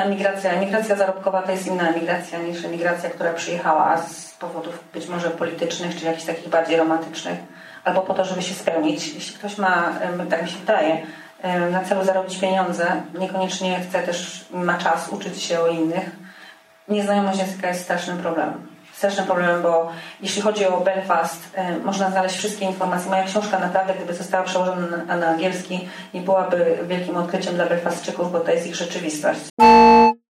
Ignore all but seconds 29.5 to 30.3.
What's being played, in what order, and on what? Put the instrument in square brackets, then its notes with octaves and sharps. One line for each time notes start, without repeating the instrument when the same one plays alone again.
[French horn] A#3 [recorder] A5